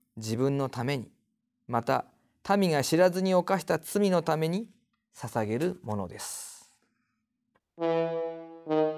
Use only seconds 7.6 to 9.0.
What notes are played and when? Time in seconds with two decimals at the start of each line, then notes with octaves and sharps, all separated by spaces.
7.80 E3
8.68 D#3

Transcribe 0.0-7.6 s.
自分のためにまた民が知らずに犯した罪のために捧げるものです。